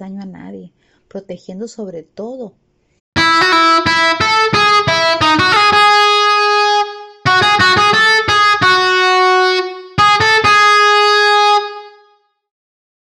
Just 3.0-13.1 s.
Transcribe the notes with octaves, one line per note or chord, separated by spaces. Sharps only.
E4
F#4
E4
E4
A4
G#4
E4
D#4
F#4
A4
G#4
G#4
F#4
G#4
F#4
G#4
A4
G#4
F#4
G#4
A4
G#4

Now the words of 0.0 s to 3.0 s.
daño a nadie, protegiendo sobre todo